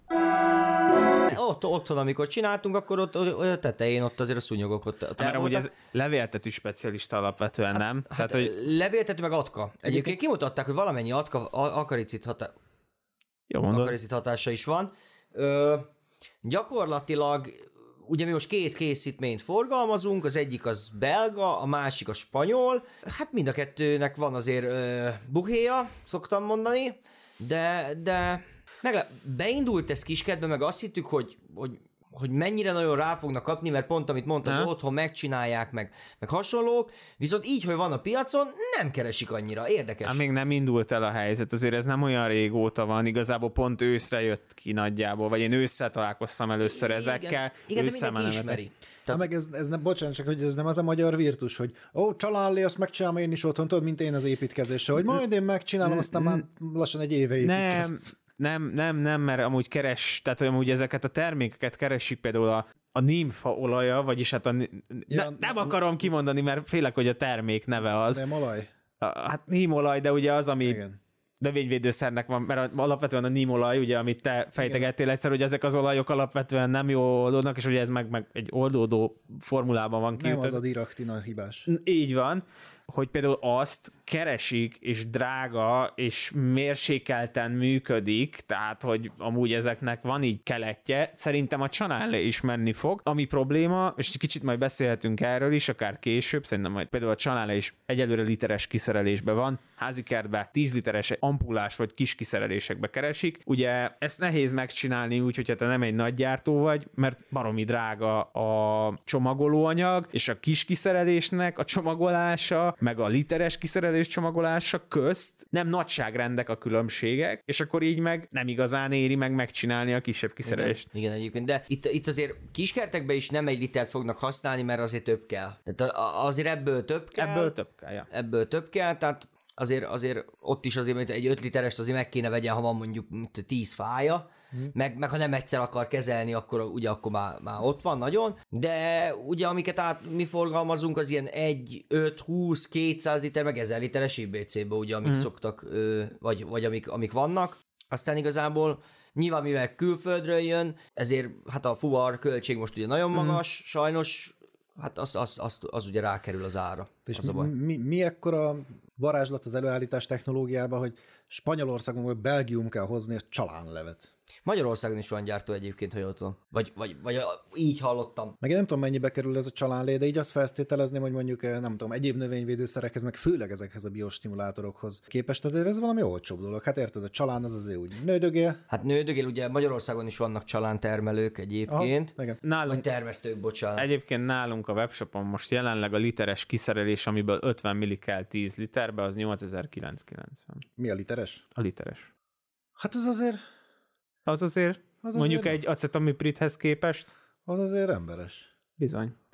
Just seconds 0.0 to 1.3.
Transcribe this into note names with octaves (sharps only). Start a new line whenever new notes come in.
F3 G3 E4 F#5
A3 C#4 F#4 C5 E5